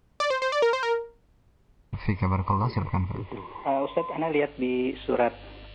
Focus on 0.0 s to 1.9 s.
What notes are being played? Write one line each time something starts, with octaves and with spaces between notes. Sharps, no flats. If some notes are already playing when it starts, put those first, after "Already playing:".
D5
C5
C5
D5
A#4
C5
A#4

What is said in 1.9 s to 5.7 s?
Fika barakallah silakan Pak. Uh, Ustaz, ana lihat di surat